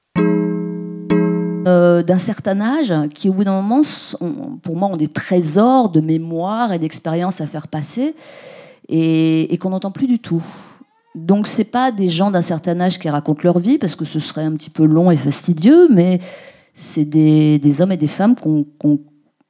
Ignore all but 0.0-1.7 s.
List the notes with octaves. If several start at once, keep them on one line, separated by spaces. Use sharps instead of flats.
F3 G#3 D#4 G#4
F3 G#3 D#4 G#4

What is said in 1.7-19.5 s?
euh, d'un certain âge qui, au bout d'un moment, pour moi, ont des trésors de mémoire et d'expérience à faire passer et, qu'on n'entend plus du tout. Donc c'est pas des gens d'un certain âge qui racontent leur vie parce que ce serait un petit peu long et fastidieux, mais c'est des, hommes et des femmes qui ont,